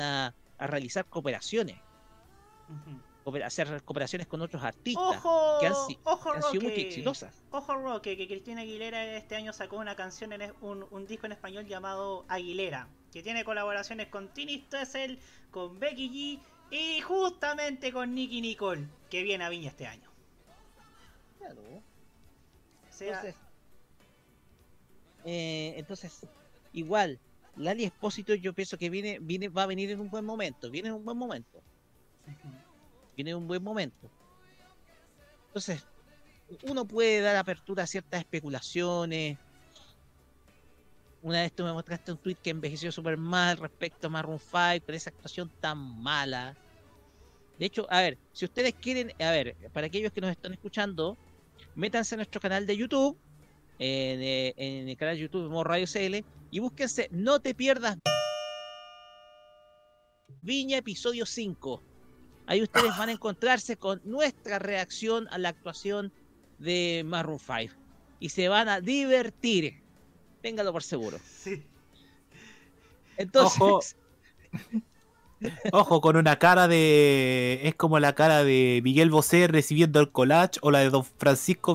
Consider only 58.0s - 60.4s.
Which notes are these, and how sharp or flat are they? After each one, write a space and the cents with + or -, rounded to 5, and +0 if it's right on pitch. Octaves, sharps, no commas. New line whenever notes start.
D5 +45 F5 +35